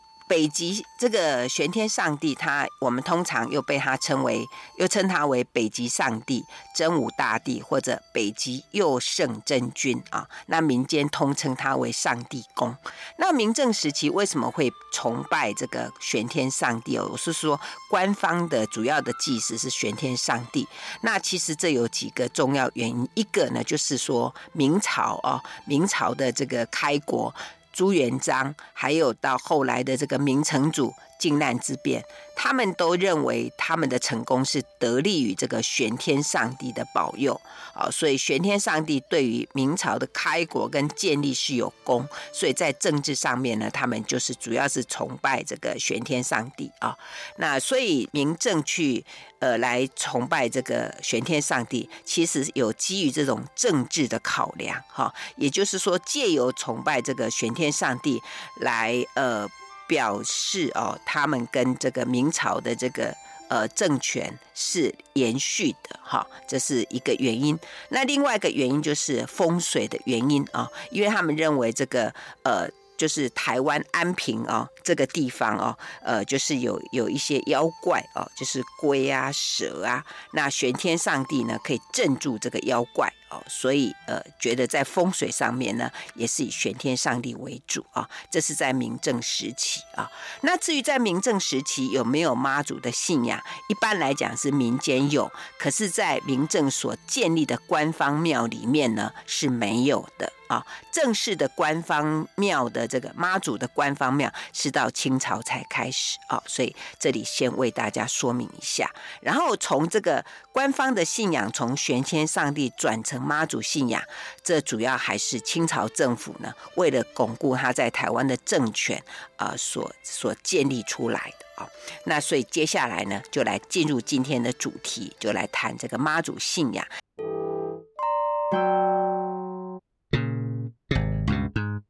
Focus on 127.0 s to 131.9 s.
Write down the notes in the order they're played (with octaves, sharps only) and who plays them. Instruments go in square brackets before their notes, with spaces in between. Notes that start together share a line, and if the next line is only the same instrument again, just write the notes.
[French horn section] G2 E3 G4 [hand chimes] A4
[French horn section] D5 [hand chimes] A#5 C6
[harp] F#3 G5 E6
[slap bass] A#2 C#3
G#1 C3
C#2 G2 B2
G#2